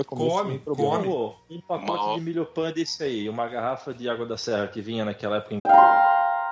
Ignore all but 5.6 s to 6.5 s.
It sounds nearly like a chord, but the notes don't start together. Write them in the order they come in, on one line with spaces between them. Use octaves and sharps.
G5 F5 A#5 C6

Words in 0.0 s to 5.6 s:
comer Come, come. Pô, um pacote Mal. de milhopan desse aí, uma garrafa de água da serra que vinha naquela época em